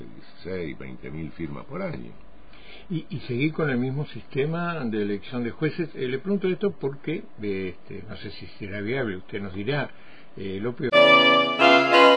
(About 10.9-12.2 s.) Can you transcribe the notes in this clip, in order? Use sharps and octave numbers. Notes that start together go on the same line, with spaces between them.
E2 C#3 D5
C#3 B3 F4 E5 F5
C#4 F4 B4 D#5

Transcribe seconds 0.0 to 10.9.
16, 20 mil firmas por año. Y, y, seguir con el mismo sistema de elección de jueces. Eh, le pregunto esto porque, este, no sé si será viable, usted nos dirá, eh, López